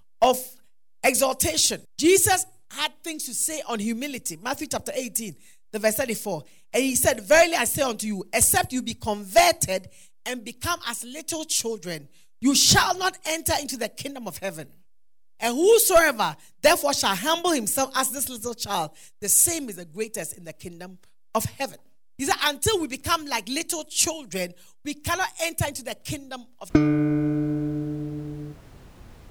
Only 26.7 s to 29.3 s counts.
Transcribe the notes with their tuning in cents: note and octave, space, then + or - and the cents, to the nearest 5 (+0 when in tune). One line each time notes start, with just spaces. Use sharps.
D3 +0 D4 +45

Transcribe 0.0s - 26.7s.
of exaltation. Jesus had things to say on humility. Matthew chapter 18, the verse 34. And he said, Verily I say unto you, except you be converted and become as little children, you shall not enter into the kingdom of heaven. And whosoever therefore shall humble himself as this little child, the same is the greatest in the kingdom of heaven. He said, until we become like little children, we cannot enter into the kingdom of